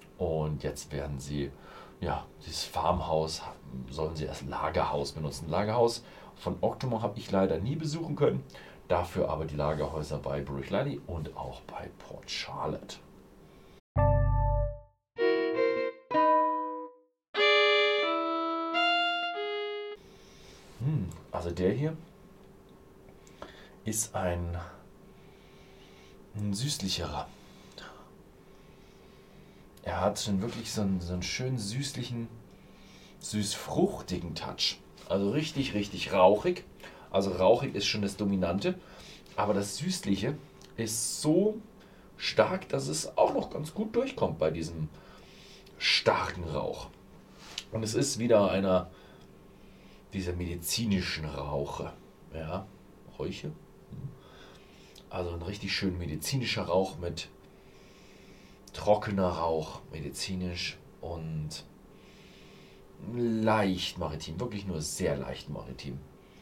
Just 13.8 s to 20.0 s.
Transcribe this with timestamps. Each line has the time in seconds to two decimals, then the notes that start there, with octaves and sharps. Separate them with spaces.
13.96 G1 C3 D5 A5
15.17 E4 F#4 A#4
15.54 A#4 C5
16.11 D#4 B4
17.34 G#4 D5
18.05 E4
18.74 F5
19.33 G#4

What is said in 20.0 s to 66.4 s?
Hm, also der hier ist ein, ein süßlicherer. Er hat schon wirklich so einen, so einen schönen süßlichen, süß-fruchtigen Touch. Also richtig, richtig rauchig. Also rauchig ist schon das Dominante. Aber das Süßliche ist so stark, dass es auch noch ganz gut durchkommt bei diesem starken Rauch. Und es ist wieder einer dieser medizinischen Rauche. Ja, Räuche. Also ein richtig schön medizinischer Rauch mit trockener Rauch, medizinisch und leicht maritim, wirklich nur sehr leicht maritim.